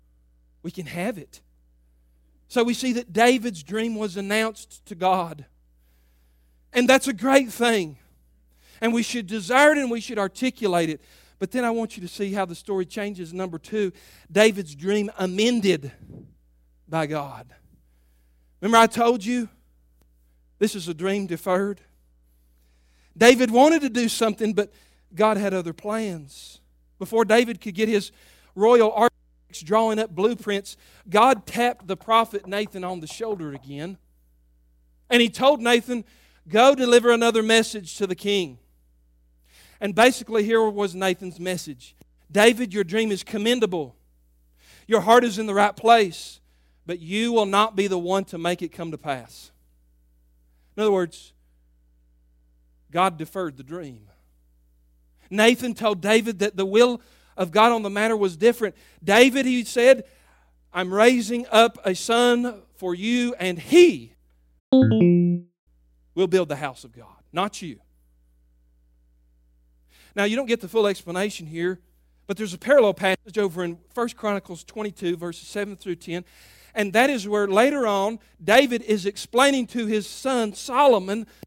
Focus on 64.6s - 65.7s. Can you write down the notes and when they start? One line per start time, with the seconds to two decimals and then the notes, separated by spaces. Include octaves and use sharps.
64.73 C4
64.82 A2
64.91 A3
65.01 F3